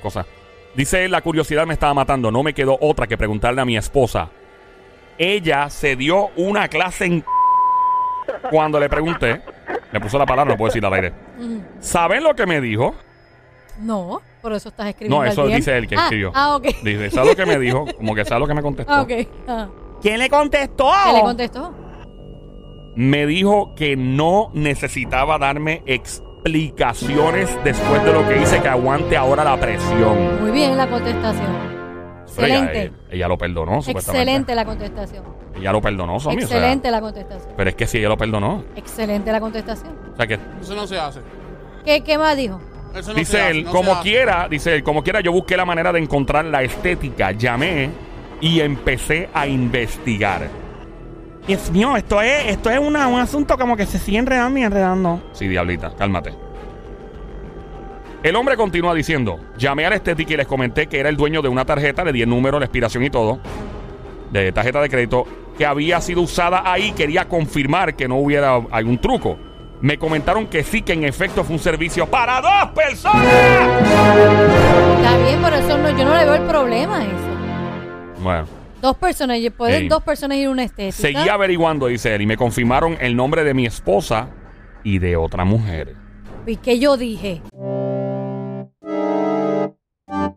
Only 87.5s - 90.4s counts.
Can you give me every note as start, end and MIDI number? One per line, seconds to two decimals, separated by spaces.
87.55 88.61 48
87.55 88.61 55
88.85 89.64 50
88.85 89.64 55
88.85 89.64 63
88.85 89.64 68
88.85 89.64 76
90.11 90.26 41
90.11 90.26 55
90.11 90.26 62
90.11 90.26 74
90.11 90.26 79